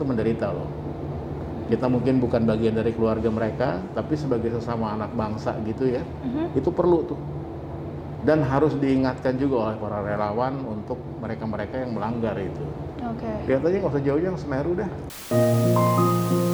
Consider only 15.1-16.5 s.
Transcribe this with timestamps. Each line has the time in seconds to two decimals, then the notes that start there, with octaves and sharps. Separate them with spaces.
15.31 A#2 D#5
15.53 D#5
15.64 F3
15.76 C6
15.97 F3 D#6
16.30 F3